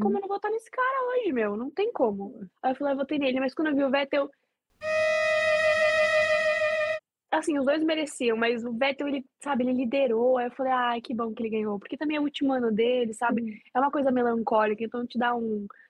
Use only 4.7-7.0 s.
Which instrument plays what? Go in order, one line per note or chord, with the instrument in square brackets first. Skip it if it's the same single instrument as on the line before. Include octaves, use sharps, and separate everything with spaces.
[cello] D#5 E5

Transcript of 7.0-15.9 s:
assim, os dois mereciam, mas o Vettel, ele, sabe, ele liderou. Aí eu falei, ai, que bom que ele ganhou. Porque também é o último ano dele, sabe? É uma coisa melancólica, então te dá um.